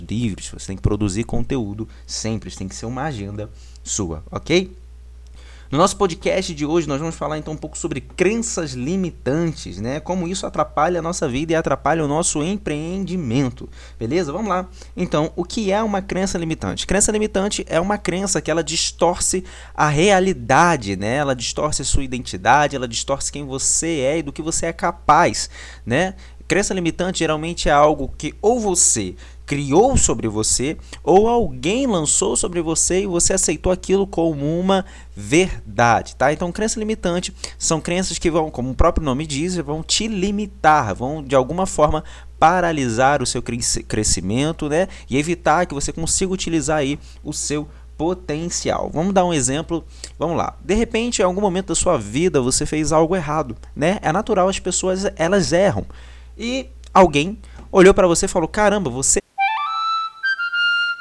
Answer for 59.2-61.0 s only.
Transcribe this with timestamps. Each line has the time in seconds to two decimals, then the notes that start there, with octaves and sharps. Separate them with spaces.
59.38 G5
59.48 A5
59.57 D6
59.66 E6
60.23 G6
60.38 F6
60.52 F6